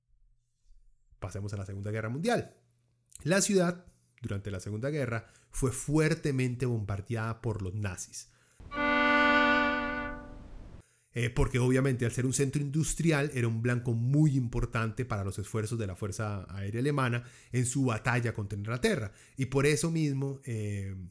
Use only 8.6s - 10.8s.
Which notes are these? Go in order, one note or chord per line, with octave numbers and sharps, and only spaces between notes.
B3 D4